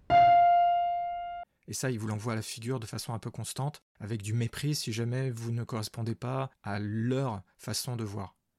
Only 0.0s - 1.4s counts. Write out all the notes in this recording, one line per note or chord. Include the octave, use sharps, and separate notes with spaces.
F5